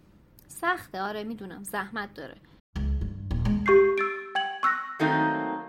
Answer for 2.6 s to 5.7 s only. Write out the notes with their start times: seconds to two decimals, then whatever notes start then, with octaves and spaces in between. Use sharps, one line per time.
2.76 C#2
3.01 G2
3.31 D#1
3.45 G#3
3.66 G4 C#6 G6 C7
3.98 E6 A6 D7
4.35 G5 G#6 F#7
4.63 C#6 E6 F#6 A#6
4.99 D#3 F#3 A3 A#3 C4 D#4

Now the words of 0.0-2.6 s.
سخته آره می‌دونم زحمت داره